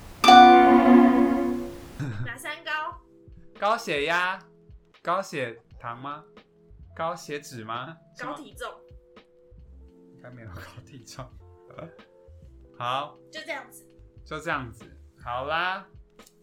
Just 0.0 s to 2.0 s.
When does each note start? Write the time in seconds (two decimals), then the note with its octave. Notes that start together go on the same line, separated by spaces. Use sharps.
0.24 B3 C#4 F4 F#5 D6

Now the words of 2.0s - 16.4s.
哪三高？高血压，高血糖吗？高血脂吗？高体重，应该没有高体重。好，就这样子。就这样子，好啦，